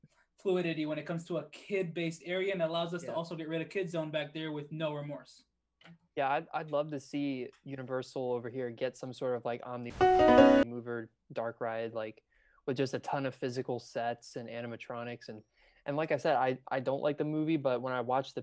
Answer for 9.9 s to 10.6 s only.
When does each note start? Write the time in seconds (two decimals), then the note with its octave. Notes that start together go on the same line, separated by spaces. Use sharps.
10.01 F#4
10.19 D#4
10.28 B3
10.38 C#4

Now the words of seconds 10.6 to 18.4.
Mover dark ride, like with just a ton of physical sets and animatronics. And and like I said, I, I don't like the movie, but when I watched the